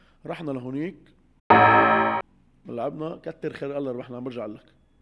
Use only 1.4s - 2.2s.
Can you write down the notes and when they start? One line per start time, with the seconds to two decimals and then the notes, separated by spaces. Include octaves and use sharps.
1.50 A1 A#5 D#6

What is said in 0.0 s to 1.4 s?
رحنا لهونيك